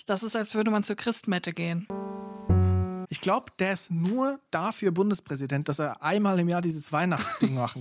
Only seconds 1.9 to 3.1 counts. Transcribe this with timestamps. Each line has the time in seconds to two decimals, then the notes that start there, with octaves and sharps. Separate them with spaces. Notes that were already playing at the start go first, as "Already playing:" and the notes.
Already playing: G3 A3
2.49 F#2 F#3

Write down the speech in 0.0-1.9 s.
Das ist, als würde man zur Christmette gehen.